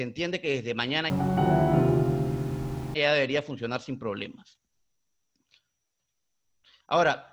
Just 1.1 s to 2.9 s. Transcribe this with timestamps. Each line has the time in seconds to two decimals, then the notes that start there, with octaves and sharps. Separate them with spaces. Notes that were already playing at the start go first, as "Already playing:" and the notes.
Already playing: F#2 C#3 F#3
1.19 F#4 F#5
1.37 D#2 D3 F3 F#4 F#5
1.49 E4 E5
1.60 E4 E5
1.73 D2 C3 D#3 F4 F5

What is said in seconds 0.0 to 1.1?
entiende que desde mañana